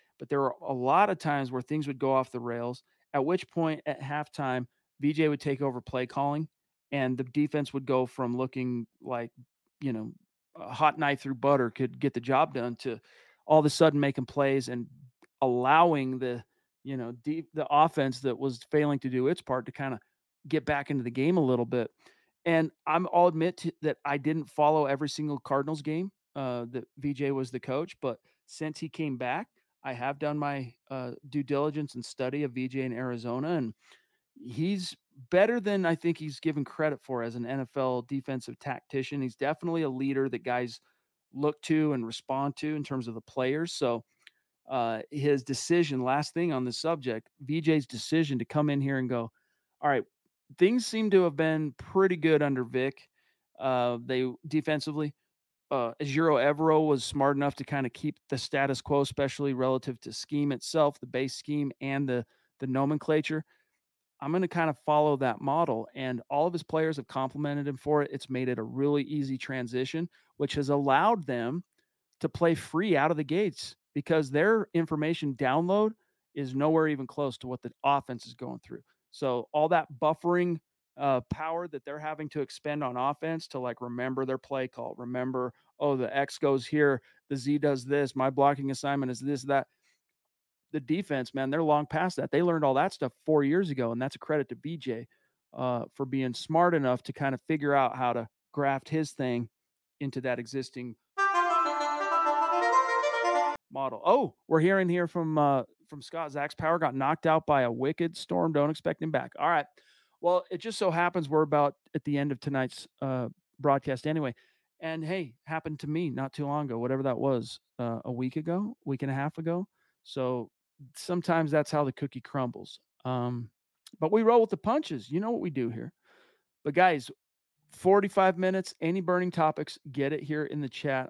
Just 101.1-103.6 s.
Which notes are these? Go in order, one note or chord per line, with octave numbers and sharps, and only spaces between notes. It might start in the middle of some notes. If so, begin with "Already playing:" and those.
G4
F4
E4
D4
D4
G4
E4
D4
E4
F4
A#4
C5
A#4
D5
A#4
F4
D4